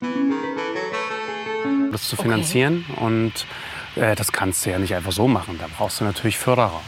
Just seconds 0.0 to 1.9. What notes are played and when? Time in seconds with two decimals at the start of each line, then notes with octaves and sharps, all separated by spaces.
0.02 E3 B3
0.16 C#4
0.30 D#3 G#4
0.44 B4
0.56 E3 A4
0.75 F#3 A4
0.92 A3 B4
1.10 A3 A4
1.28 G#4
1.46 A4
1.65 C#4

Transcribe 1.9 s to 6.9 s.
das zu finanzieren. Und äh, das kannst du ja nicht einfach so machen, da brauchst du natürlich Förderer.